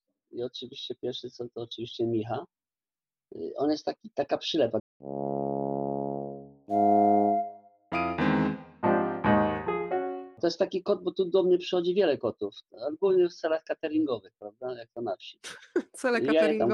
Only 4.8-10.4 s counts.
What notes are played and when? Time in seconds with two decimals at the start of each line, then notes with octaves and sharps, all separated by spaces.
5.03 C#2
6.70 G#2 F5
7.92 F2 E4 F5 D#6 D7 D#7
8.18 E2 D#3 G#3 C4
8.83 G#2 F3 C4 D4 G4
9.24 D#2 G#2 D#3
9.66 F3 G#4
9.91 C#4 F#4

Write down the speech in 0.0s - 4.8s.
I oczywiście pierwszy co to oczywiście Micha. Y, on jest taki, taka przylepa.